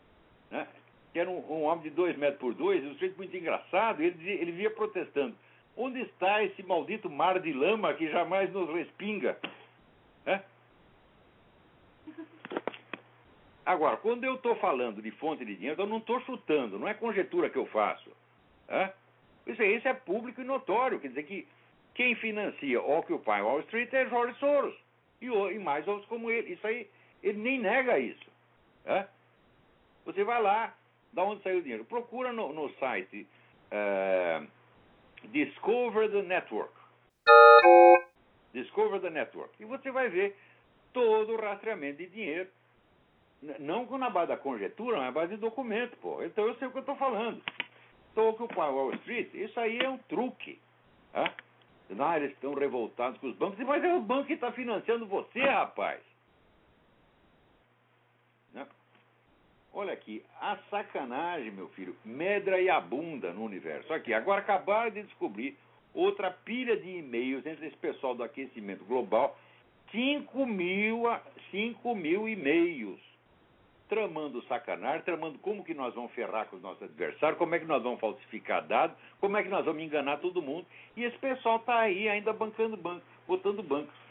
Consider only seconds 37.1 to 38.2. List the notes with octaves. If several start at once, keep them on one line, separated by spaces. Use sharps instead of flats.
A#4 D5 G#5 D#6 F6
F4 C5 F#5 G#5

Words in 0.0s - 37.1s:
Né? Que era um, um homem de dois metros por dois, um sujeito muito engraçado. Ele, dizia, ele via protestando. Onde está esse maldito mar de lama que jamais nos respinga? Né? Agora, quando eu estou falando de fonte de dinheiro, eu não estou chutando, não é conjetura que eu faço. Né? Isso, aí, isso é público e notório. Quer dizer que quem financia Occupy Wall Street é George Soros. E, e mais outros como ele. Isso aí, ele nem nega isso. né? Você vai lá, da onde saiu o dinheiro. Procura no, no site eh, Discover the Network.